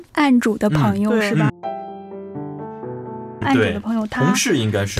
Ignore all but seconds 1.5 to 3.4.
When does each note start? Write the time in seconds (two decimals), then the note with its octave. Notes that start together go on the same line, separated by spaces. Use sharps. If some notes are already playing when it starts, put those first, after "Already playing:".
Already playing: F3
1.63 G3 E5 G5
1.88 G3
2.11 G3
2.35 D3
2.59 A3
2.83 B2
3.06 A3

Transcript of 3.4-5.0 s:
嗯案主的朋友，他同事应该是。